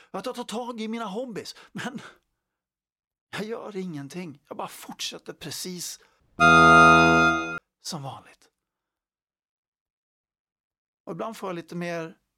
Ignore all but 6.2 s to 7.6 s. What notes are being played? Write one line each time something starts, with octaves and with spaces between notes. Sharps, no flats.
E2 F5 D#6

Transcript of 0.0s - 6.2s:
Att jag tar tag i mina hobbys. Men jag gör ingenting. Jag bara fortsätter precis